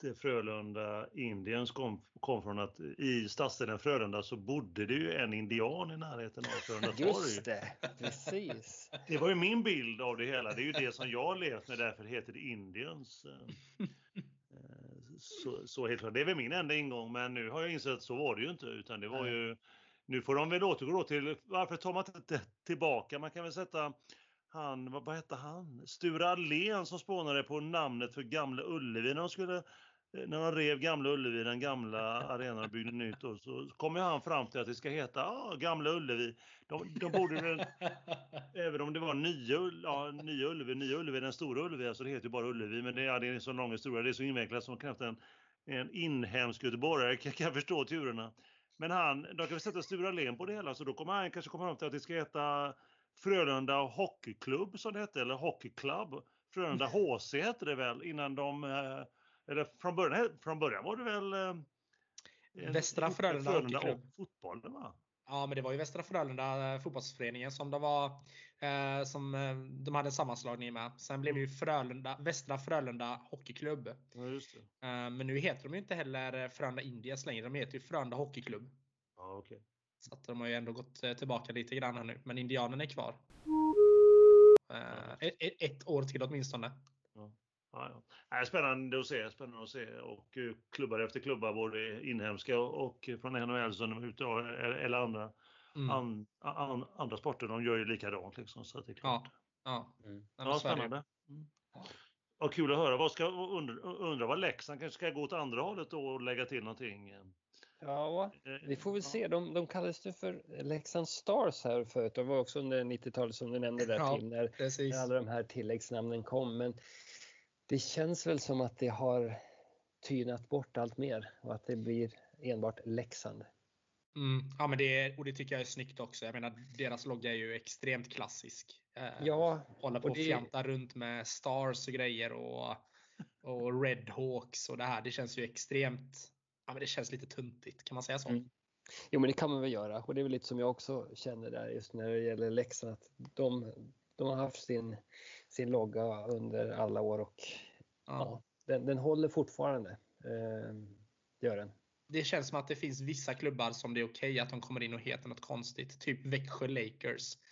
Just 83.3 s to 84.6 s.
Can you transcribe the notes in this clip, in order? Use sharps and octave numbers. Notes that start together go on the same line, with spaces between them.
D#4
G#4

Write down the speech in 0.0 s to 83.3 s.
Frölunda Indiens kom, kom från att i stadsdelen Frölunda så bodde det ju en indian i närheten av Frölunda torg. Just det, precis. Det var ju min bild av det hela. Det är ju det som jag levt med, därför heter det Indiens. Eh, så, så helt klart. Det är väl min enda ingång, men nu har jag insett att så var det ju inte, utan det var ju nu får de väl återgå till, varför tar man inte tillbaka? Man kan väl sätta han, vad, vad hette han? Sture Allén som spånade på namnet för Gamla Ullevi när de skulle när de rev Gamla Ullevi, den gamla arenan och byggde nytt, och så kom han fram till att det ska heta ah, Gamla Ullevi. De, de borde väl, även om det var nya, ja, nya Ullevi, nya Ullevi, den stora Ullevi, alltså det heter ju bara Ullevi, men det, ja, det är så lång historia, det är så invecklat som knappt en, en inhemsk göteborgare kan, kan förstå turerna. Men han, de kan väl sätta Sture Allén på det hela, så då kommer han kanske komma fram till att det ska heta Frölunda Hockeyklubb som det hette, eller Hockeyclub. Frölunda HC hette det väl innan de, eh, eller från början, från början var det väl eh, Västra Frölunda, Frölunda och fotbollen va? Ja, men det var ju Västra Frölunda eh, fotbollsföreningen som det var eh, som eh, de hade en sammanslagning med. Sen blev det ju Frölunda, Västra Frölunda Hockeyklubb. Ja. Eh, men nu heter de ju inte heller Frölunda Indians längre. De heter ju Frölunda Hockeyklubb. Ja, okej. Så att de har ju ändå gått eh, tillbaka lite grann här nu. Men Indianerna är kvar.